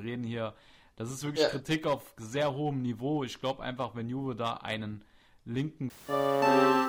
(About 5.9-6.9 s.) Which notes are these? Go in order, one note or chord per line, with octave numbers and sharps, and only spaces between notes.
C#3 D5
C4 G4 A5